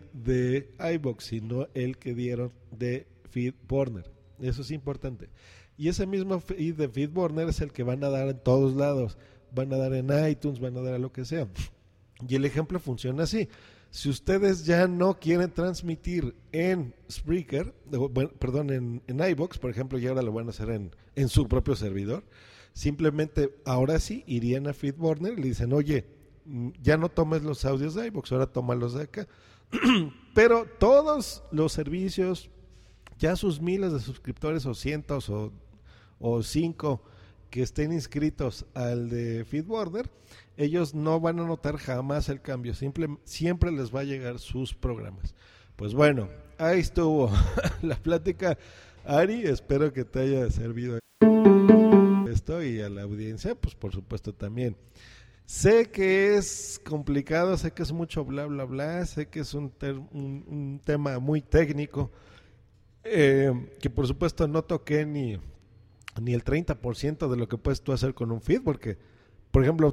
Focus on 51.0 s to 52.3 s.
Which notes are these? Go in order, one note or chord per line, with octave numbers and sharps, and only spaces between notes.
A3
G3
A3
G3